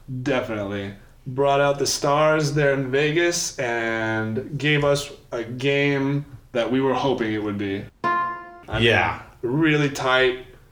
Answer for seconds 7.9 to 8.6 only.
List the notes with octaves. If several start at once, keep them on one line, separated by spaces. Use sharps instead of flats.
F4